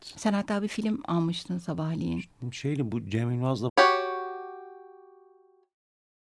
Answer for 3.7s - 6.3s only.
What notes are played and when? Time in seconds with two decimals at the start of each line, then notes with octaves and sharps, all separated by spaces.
3.77 F#4 G4 C#5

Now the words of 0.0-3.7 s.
Sen hatta bir film almıştın sabahleyin. Şeyle bu Cem Yılmaz'la